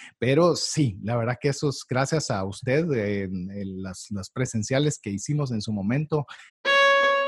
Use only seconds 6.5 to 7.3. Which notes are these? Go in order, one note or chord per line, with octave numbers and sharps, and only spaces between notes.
C#5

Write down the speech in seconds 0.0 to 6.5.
pero sí, la verdad que eso es gracias a usted, en, las, las presenciales que hicimos en su momento.